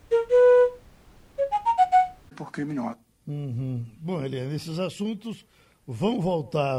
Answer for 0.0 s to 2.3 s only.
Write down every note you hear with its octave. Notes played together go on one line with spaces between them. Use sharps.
A#4
B4
C#5
G#5
A#5
F#5
F#5